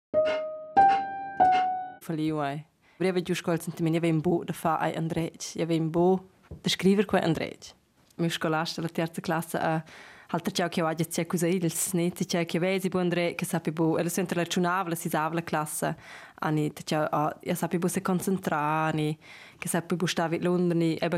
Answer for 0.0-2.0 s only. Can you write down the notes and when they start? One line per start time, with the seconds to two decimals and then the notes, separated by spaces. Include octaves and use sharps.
0.14 D#5
0.77 G5
1.40 F#5